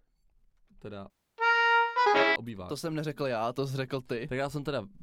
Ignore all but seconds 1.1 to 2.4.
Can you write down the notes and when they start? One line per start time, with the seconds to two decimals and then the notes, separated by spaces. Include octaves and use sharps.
1.41 A#4
1.97 B4
2.06 G#4
2.15 G#3 C#4 E4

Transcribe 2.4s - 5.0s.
obývá. To jsem neřekl já, to jsi řekl ty. Tak já jsem teda